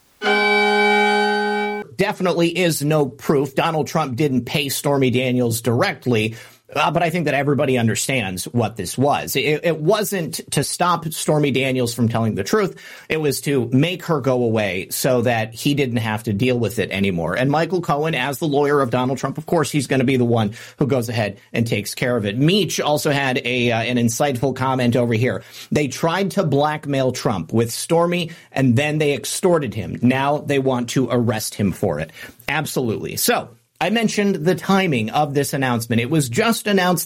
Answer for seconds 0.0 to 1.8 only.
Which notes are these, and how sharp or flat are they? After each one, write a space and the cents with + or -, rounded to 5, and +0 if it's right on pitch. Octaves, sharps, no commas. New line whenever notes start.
G#3 +0 G5 -40